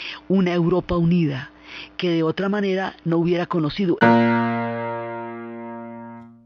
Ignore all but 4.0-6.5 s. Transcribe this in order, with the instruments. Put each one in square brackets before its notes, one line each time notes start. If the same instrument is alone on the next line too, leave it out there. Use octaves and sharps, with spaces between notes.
[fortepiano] A#2 A#3 F#6